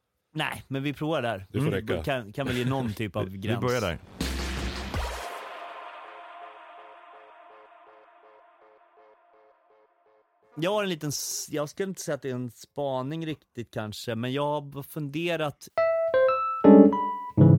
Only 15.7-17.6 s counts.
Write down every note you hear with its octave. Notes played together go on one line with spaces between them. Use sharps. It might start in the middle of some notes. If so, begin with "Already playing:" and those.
E5
C5
E6
G3 G#3 C#4 D4 A4
B5
G#2 C#3 E3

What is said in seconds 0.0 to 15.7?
Nej, men vi provar där. Det får Mm, räcka. Kan, kan väl ge någon typ av Vi gräns. börjar där. Jag har en liten, jag skulle inte säga att det är en spaning riktigt kanske, men jag har funderat,